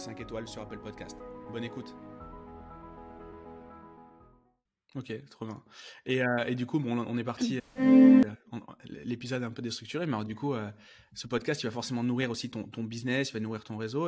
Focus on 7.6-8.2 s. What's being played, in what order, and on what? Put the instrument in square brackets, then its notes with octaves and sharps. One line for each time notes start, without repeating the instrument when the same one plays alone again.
[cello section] D3 A3 C4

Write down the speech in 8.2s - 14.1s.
Euh, l'épisode est un peu déstructuré, mais alors, du coup, euh, ce podcast, il va forcément nourrir aussi ton, ton business, il va nourrir ton réseau.